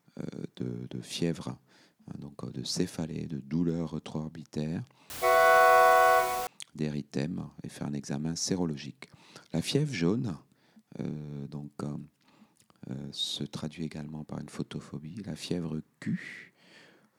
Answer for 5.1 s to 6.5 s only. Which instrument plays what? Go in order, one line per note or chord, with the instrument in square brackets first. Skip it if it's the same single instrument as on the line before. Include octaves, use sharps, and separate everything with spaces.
[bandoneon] F#4 B4 E5 F#5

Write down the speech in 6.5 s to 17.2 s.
d'érythème et faire un examen sérologique. La fièvre jaune donc, se traduit également par une photophobie, la fièvre Q,